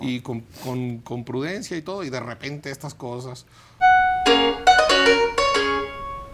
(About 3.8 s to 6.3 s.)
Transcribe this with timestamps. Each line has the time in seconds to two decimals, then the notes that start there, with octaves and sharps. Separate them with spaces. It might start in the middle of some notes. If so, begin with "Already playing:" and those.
Already playing: F#5
4.26 A#3 C#4 G#4
4.67 F#5
4.78 D#5
4.89 C#4 F#4 C#5
5.06 A#4
5.38 C#5
5.54 C#4 G#4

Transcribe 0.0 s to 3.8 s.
Y con, con- con prudencia y todo, y de repente estas cosas.